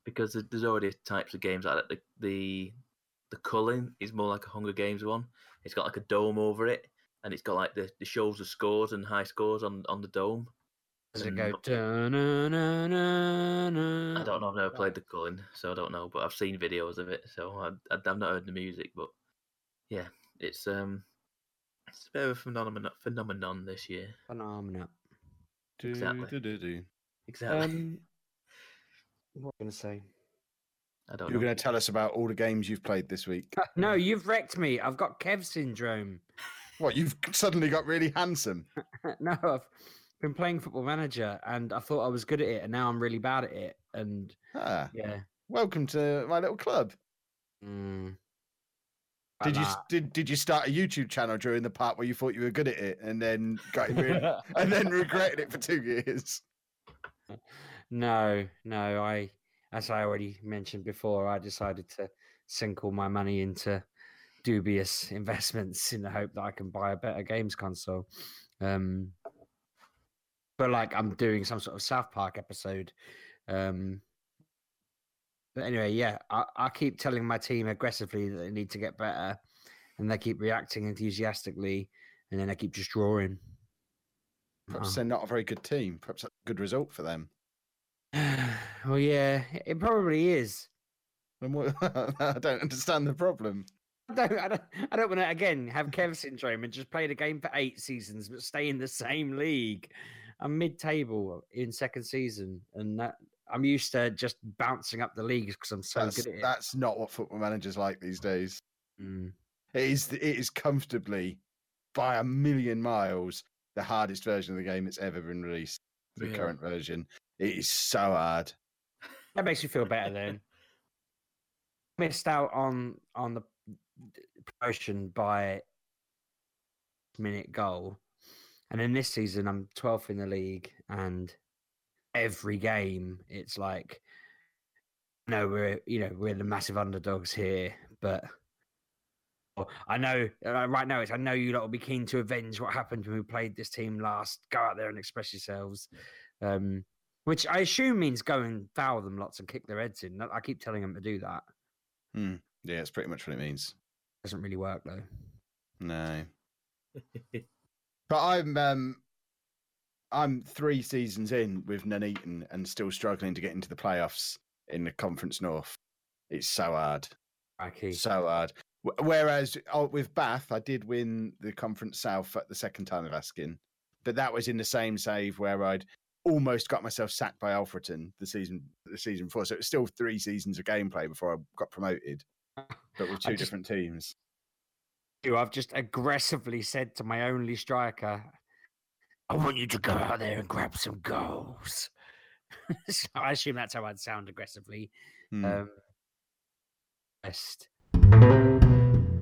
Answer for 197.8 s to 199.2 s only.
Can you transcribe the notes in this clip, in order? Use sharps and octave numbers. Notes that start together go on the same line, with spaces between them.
F2
G2
A2
B2
C3
B2
F2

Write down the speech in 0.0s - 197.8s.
because there's already types of games like that. The the, the culling is more like a Hunger Games one. It's got like a dome over it, and it's got like the, the shows the scores and high scores on, on the dome. Does it go? I don't know. I've never played the culling, so I don't know. But I've seen videos of it, so I, I, I've not heard the music. But yeah, it's um, it's a bit of a phenomenon phenomenon this year. Phenomena. Exactly. Do, do, do. Exactly. Um, what was I going to say? I don't You're know. going to tell us about all the games you've played this week. No, you've wrecked me. I've got Kev syndrome. What? You've suddenly got really handsome. no, I've been playing Football Manager, and I thought I was good at it, and now I'm really bad at it. And Ah, yeah, welcome to my little club. mm. Did you did did you start a YouTube channel during the part where you thought you were good at it and then got really, and then regretted it for two years? No, no. I, as I already mentioned before, I decided to sink all my money into dubious investments in the hope that I can buy a better games console. Um, but like I'm doing some sort of South Park episode. Um, but anyway, yeah, I, I keep telling my team aggressively that they need to get better, and they keep reacting enthusiastically, and then I keep just drawing. Perhaps Oh. they're not a very good team. Perhaps that's a good result for them. well, yeah, it probably is. What, I don't understand the problem. I don't, I don't, I don't want to again have Kev syndrome and just play the game for eight seasons, but stay in the same league. I'm mid-table in second season, and that I'm used to just bouncing up the leagues because I'm so That's, good at it. that's not what football managers like these days. Mm. It is it is comfortably by a million miles the hardest version of the game that's ever been released. The Yeah. current version. It is so hard. That makes you feel better then. Missed out on on the promotion by minute goal, and in this season I'm 12th in the league, and every game it's like, no, we're you know we're the massive underdogs here, but. I know uh, right now. It's I know you lot will be keen to avenge what happened when we played this team last. Go out there and express yourselves. Um, which I assume means go and foul them lots and kick their heads in. I keep telling them to do that. Hmm. Yeah, it's pretty much what it means. Doesn't really work though. No. But I'm um I'm three seasons in with Nuneaton and still struggling to get into the playoffs in the Conference North. It's so hard. So hard. Whereas oh, with Bath, I did win the Conference South at the second time of asking, but that was in the same save where I'd almost got myself sacked by Alfreton the season the season before. So it was still three seasons of gameplay before I got promoted, but with two just- different teams. I've just aggressively said to my only striker, I want you to go out there and grab some goals. so I assume that's how I'd sound aggressively. Hmm. Um, best.